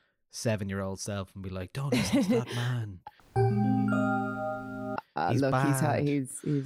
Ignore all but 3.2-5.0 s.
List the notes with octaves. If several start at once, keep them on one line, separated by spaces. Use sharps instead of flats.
A#2 G4 G5
G#3
C4
G#3
F6
C4 D#5 D#6